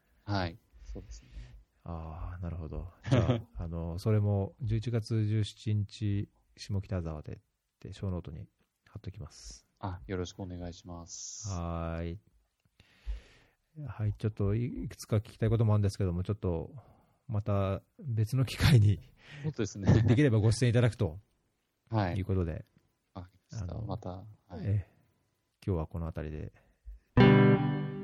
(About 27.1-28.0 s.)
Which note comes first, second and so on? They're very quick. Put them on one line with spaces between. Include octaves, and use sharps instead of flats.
B2 G3 D3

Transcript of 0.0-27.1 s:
はい。そうですね。ああ、なるほど。じゃ あ、あの、それも11月17日、下北沢でっ て、小ノートに貼っときます。あ、よろしくお願いします。はーい。はい、ちょっといいくつか聞きたいこともあるんですけども、ちょっとまた別の機会にそうですね。できればご出演いただくとはいい。うことで、ああのまた、はい。え今日はこの辺りで